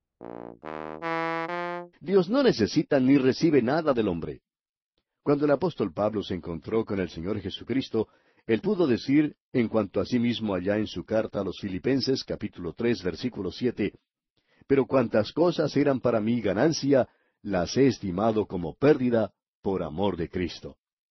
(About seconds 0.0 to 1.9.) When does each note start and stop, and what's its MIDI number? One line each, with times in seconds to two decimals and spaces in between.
0.20 0.50 34
0.63 0.96 39
1.02 1.44 52
1.48 1.82 53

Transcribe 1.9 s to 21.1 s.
Dios no necesita ni recibe nada del hombre. Cuando el apóstol Pablo se encontró con el Señor Jesucristo, él pudo decir, en cuanto a sí mismo allá en su carta a los Filipenses, capítulo tres, versículo siete, Pero cuantas cosas eran para mí ganancia, las he estimado como pérdida por amor de Cristo.